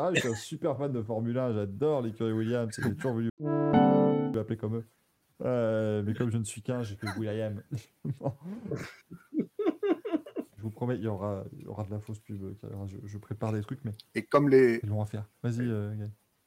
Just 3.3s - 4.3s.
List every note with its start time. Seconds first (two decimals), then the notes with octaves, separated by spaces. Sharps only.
3.41 D3 E4
3.73 G3 A#3 C4 A4 F#5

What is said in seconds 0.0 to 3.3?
Ah, je suis un super fan de Formule 1, j'adore l'écurie Williams, j'ai toujours voulu